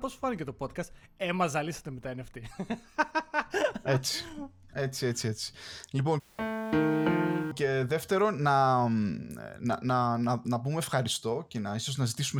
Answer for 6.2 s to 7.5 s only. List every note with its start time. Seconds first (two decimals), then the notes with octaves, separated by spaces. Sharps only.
6.39 A3
6.73 D#3
7.06 F3